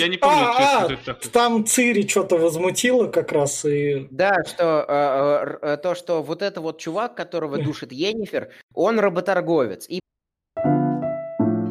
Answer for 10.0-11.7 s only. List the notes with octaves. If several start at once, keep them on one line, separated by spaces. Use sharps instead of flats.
E5
D3 F3 B3 F5
E5
A2 F3 A3 D4